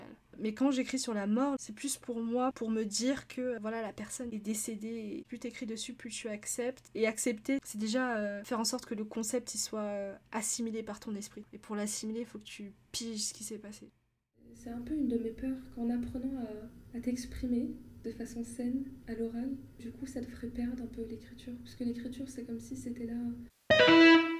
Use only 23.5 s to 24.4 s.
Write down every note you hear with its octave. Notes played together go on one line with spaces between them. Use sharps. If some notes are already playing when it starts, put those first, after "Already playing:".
D#5
B4
E4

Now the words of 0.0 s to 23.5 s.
mais quand j'écris sur la mort, c'est plus pour moi, pour me dire que voilà, la personne est décédée. Et plus t'écris dessus, plus tu acceptes. Et accepter, c'est déjà euh, faire en sorte que le concept il soit euh, assimilé par ton esprit. Et pour l'assimiler, il faut que tu piges ce qui s'est passé. C'est un peu une de mes peurs qu'en apprenant à, à t'exprimer de façon saine à l'oral, du coup ça te ferait perdre un peu l'écriture. Parce que l'écriture c'est comme si c'était là